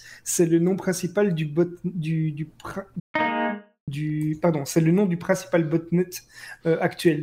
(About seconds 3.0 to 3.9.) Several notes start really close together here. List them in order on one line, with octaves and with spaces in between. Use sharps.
D#4 A#3 G#3